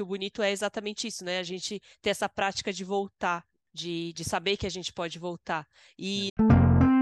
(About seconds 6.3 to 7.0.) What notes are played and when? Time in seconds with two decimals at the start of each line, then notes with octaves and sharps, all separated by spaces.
6.39 A3
6.49 F1 F2 C3 A#3
6.81 C4